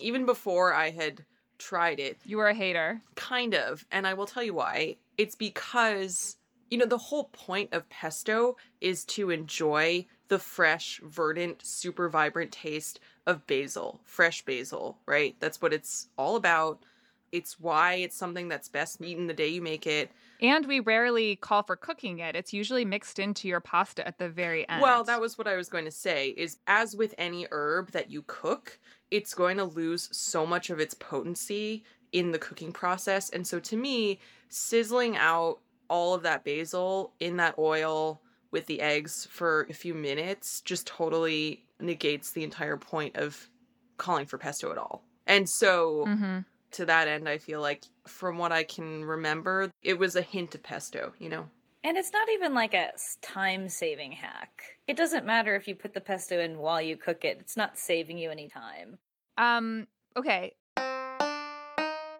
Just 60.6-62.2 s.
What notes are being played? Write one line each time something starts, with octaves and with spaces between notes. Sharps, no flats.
C4
D4
D#4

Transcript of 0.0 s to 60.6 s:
Even before I had tried it, You were a hater. kind of. And I will tell you why. It's because, you know, the whole point of pesto is to enjoy the fresh, verdant, super vibrant taste of basil, fresh basil, right? That's what it's all about. It's why it's something that's best eaten the day you make it. And we rarely call for cooking it. It's usually mixed into your pasta at the very end. Well, that was what I was going to say is as with any herb that you cook, it's going to lose so much of its potency in the cooking process. And so to me, sizzling out all of that basil in that oil with the eggs for a few minutes just totally negates the entire point of calling for pesto at all. And so hmm to that end, I feel like from what I can remember, it was a hint of pesto, you know? And it's not even like a time saving hack. It doesn't matter if you put the pesto in while you cook it, it's not saving you any time. Um, okay.